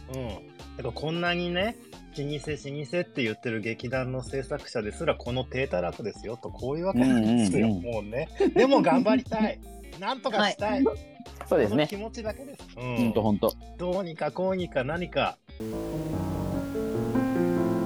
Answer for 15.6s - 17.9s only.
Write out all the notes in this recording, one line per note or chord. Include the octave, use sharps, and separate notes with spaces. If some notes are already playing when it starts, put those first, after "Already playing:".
Already playing: A2 A3
A1
D#3
F#2
F#1
C#4
A3
A#2
C4
F3
A2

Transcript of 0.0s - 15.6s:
うん。けどこんなにね、老舗老舗って言ってる劇団の制作者ですらこの低たらくですよとこういうわけなんですよ、うんうんもうね。でも頑張りたい。なんとかしたい。そうですね気。持ちだけです。うんほんとほんと。どうにかこうにか何か、